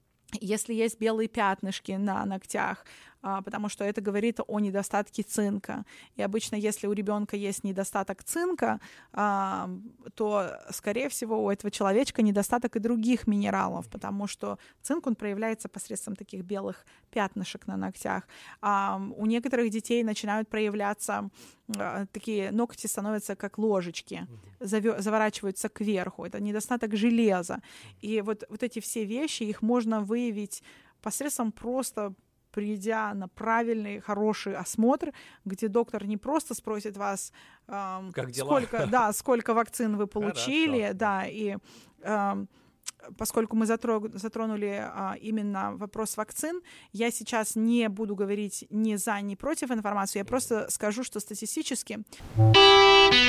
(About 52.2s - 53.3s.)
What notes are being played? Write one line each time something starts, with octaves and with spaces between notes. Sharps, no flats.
A2
E4 G4
B3